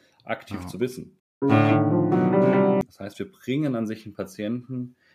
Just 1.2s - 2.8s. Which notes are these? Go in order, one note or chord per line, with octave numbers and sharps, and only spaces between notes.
C#3
A2 D3
D#3
F3
B2 F#3
G3
C3
G3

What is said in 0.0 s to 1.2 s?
aktiv Aha. zu wissen.